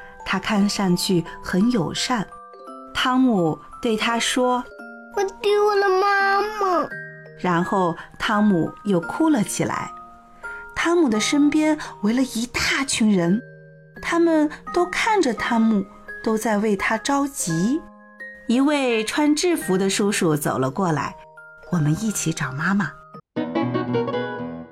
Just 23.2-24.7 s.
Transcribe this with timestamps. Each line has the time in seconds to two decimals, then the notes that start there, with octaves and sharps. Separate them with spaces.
23.36 E2 B3 D#4
23.55 C#4 E4
23.61 B2
23.74 D#4 F#4
23.88 B2
23.93 F#4 A#4
24.07 C#5
24.13 B2 G#4 B4
24.38 E2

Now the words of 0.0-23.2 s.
她看上去很友善。汤姆对她说：“我丢了妈妈。”然后汤姆又哭了起来。汤姆的身边围了一大群人，他们都看着汤姆，都在为他着急。一位穿制服的叔叔走了过来，我们一起找妈妈。